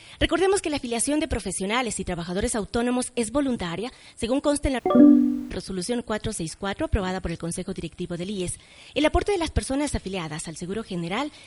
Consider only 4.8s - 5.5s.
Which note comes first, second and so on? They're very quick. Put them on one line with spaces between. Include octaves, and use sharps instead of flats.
F#4 D5 B3 D4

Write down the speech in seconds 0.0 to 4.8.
Recordemos que la afiliación de profesionales y trabajadores autónomos es voluntaria, según consta en la